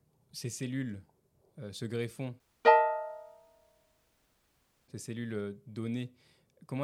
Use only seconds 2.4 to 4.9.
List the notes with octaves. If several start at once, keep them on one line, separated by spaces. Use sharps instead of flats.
A#4 D#5 E5 A5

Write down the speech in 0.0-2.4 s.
ces cellules, euh, ce greffon,